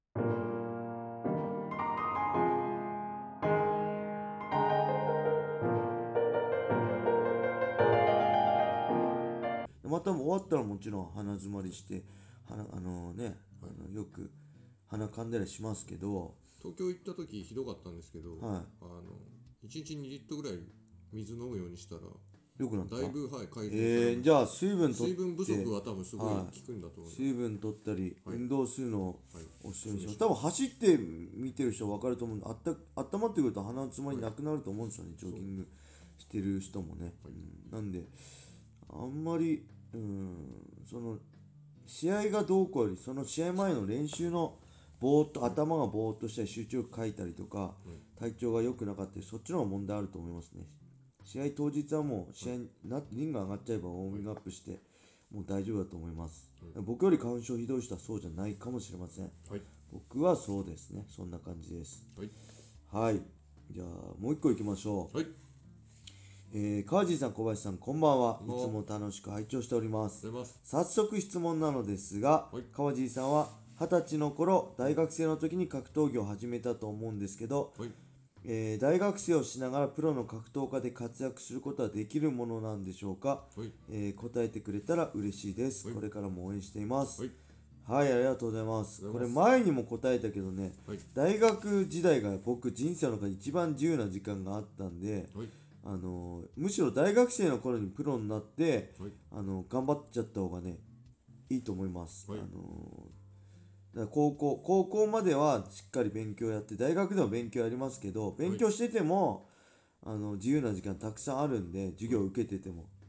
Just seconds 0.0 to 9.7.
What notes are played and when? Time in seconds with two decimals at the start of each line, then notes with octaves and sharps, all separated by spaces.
0.15 A#2 G3 A#3
1.24 D#3 G3 A#3
1.71 C6
1.79 A#5 D6
1.97 C6 D#6
2.15 G#5 C6
2.34 C3 F3 G#3 G#5 C6
3.42 D#3 G#3 G#5 C6
4.41 C6
4.51 D3 G#3 G5 A#5
4.70 D#5 G5
4.88 C5
5.07 A#4
5.25 A#4
5.61 A#2 F3 A#3
6.15 A#4 D5
6.34 A#4 D5
6.52 C5
6.69 A#2 G3 A#3 A#4
6.89 C5
7.06 A#4
7.25 C5
7.43 C5
7.61 C5
7.79 A#2 G#3 A#4 D5
7.92 D5 F5
8.07 D#5 G5
8.20 F5 G#5
8.33 G5
8.47 F5
8.59 D#5 G5
8.89 C3 F3 A#3
9.43 D5 F5